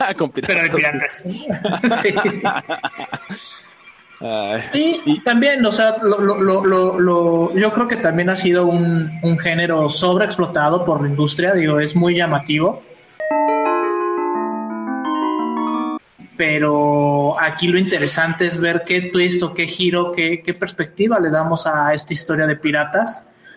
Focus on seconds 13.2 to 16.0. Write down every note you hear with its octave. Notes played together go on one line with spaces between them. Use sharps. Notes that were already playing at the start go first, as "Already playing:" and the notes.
Already playing: D#5
D4
A4
F4 G#5
G#4
F4
D4
A3
A3
E4
C4
D#4 C6
A#5
F#4 B5
A#3 B5
D#4 C#6
D#6
B3 D6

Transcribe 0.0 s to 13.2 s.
con piratas. Pero de piratas. sí y, también, o sea, lo, lo, lo, yo creo que también ha sido un, un género sobreexplotado por la industria, digo, es muy llamativo.